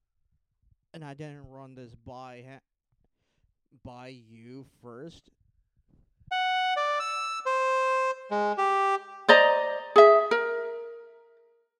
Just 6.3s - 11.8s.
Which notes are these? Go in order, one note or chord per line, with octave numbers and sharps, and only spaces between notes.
F#5
D5
E6
C5
G#3
G4
C5 D5 D#5 A#5
G#4 E5
A#4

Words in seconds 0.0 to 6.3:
and I didn't run this by by you first.